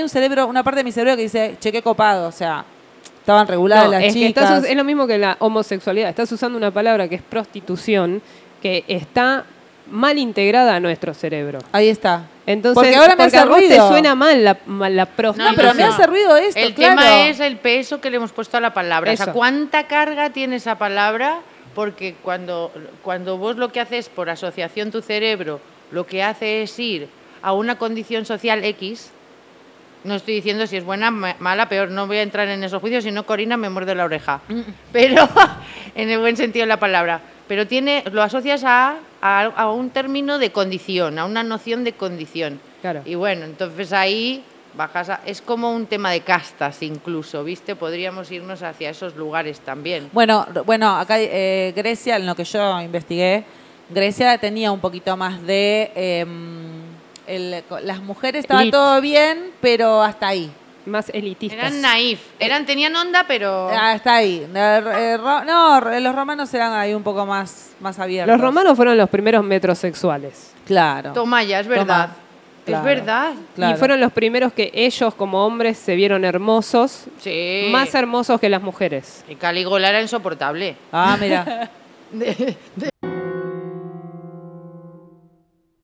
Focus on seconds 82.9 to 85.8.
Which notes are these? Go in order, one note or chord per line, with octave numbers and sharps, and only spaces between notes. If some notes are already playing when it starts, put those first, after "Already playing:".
E3 F3 F#4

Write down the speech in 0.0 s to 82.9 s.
un cerebro, una parte de mi cerebro que dice, che, qué copado. O sea, estaban reguladas No, las es, que chicas. estás es lo mismo que la homosexualidad. Estás usando una palabra que es prostitución, que está mal integrada a nuestro cerebro. Ahí está. Entonces, Porque ahora me hace a vos te suena mal la, mal la prostitución. No, pero me hace ruido esto, El claro. tema es el peso que le hemos puesto a la palabra. O sea. ¿cuánta carga tiene esa palabra? Porque cuando, cuando vos lo que haces por asociación tu cerebro, lo que hace es ir a una condición social X, no estoy diciendo si es buena, ma- mala, peor, no voy a entrar en esos juicios, si no Corina me muerde la oreja. Pero, en el buen sentido de la palabra. Pero tiene, lo asocias a, a, a un término de condición, a una noción de condición. Claro. Y bueno, entonces ahí bajas a- es como un tema de castas incluso, ¿viste? Podríamos irnos hacia esos lugares también. Bueno, bueno, acá eh, Grecia, en lo que yo investigué, Grecia tenía un poquito más de... em, el- las mujeres estaba Elite. todo bien, pero hasta ahí. Más elitistas. Eran naif, eran tenían onda, pero Hasta ahí. Eh, no, los romanos eran ahí un poco más, más abiertos. Los romanos fueron los primeros metrosexuales. Claro. toma ya, es verdad. Toma. Es verdad. Claro. Y fueron los primeros que ellos como hombres se vieron hermosos, Sí. más hermosos que las mujeres. Y Calígula era insoportable. Ah, mira. De, de-